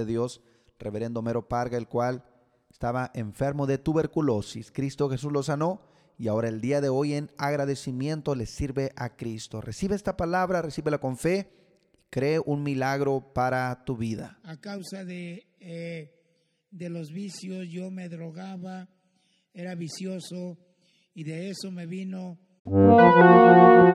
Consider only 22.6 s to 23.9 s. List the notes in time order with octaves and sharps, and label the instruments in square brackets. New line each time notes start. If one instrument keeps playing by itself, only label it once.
[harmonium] G2
A#3
[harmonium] F3 [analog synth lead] B4
[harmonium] F3
[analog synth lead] F#4
[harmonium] A#3
F3
A#3
F3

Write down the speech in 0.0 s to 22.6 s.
de Dios, reverendo Mero Parga, el cual estaba enfermo de tuberculosis. Cristo Jesús lo sanó y ahora el día de hoy en agradecimiento le sirve a Cristo. Recibe esta palabra, recíbela con fe, cree un milagro para tu vida. a causa de, eh, de los vicios, yo me drogaba, era vicioso y de eso me vino